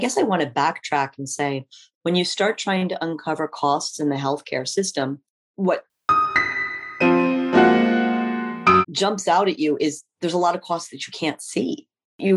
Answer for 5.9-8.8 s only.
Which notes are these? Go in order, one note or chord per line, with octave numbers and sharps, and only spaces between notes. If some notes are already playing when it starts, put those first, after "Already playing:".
D#6
B6
F3 C4 D#7
F3 G#3 A#3 F#4 F#5
F#2 D#6 E6 D7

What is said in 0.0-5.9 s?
guess I want to backtrack and say when you start trying to uncover costs in the healthcare system, what